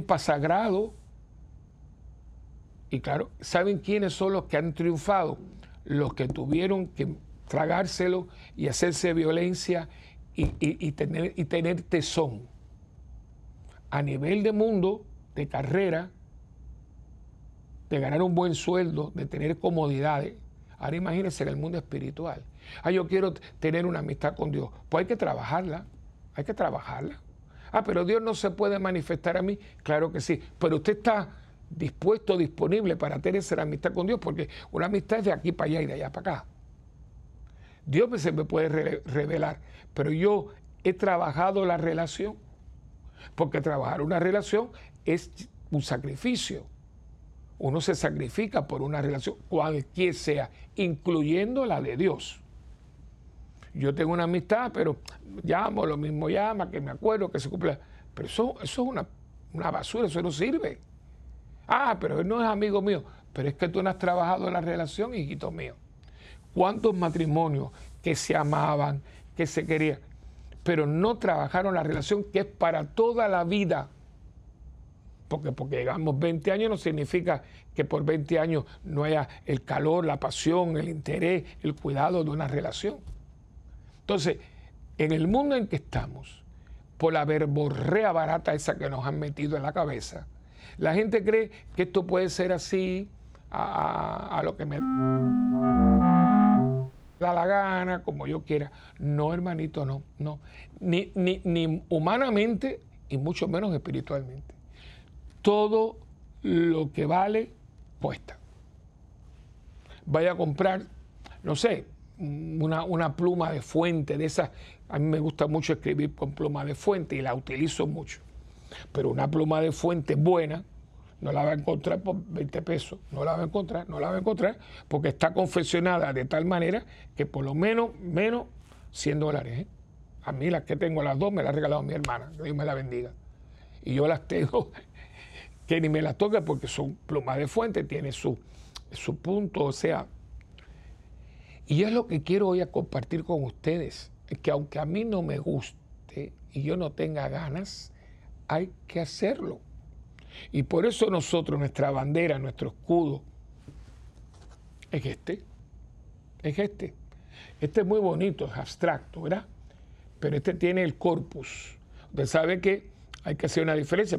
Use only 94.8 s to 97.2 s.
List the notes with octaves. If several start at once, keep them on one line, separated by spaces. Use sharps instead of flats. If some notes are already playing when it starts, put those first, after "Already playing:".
Already playing: C4
C3
G#3 B3
C3
B3
C2
F3 B3
G#3
C3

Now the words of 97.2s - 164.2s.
da la gana, como yo quiera. No, hermanito, no, no. Ni, ni, ni humanamente y mucho menos espiritualmente. Todo lo que vale, puesta. Vaya a comprar, no sé, una, una pluma de fuente, de esas. A mí me gusta mucho escribir con pluma de fuente y la utilizo mucho. Pero una pluma de fuente buena, no la va a encontrar por 20 pesos, no la va a encontrar, no la va a encontrar, porque está confeccionada de tal manera que por lo menos, menos 100 dólares. ¿eh? A mí las que tengo, las dos, me las ha regalado mi hermana, Dios me la bendiga. Y yo las tengo, que ni me las toque porque son plumas de fuente, tiene su, su punto, o sea. Y es lo que quiero hoy a compartir con ustedes, es que aunque a mí no me guste y yo no tenga ganas, hay que hacerlo y por eso nosotros, nuestra bandera, nuestro escudo, es este. Es este. Este es muy bonito, es abstracto, ¿verdad? Pero este tiene el corpus. Usted sabe que hay que hacer una diferencia,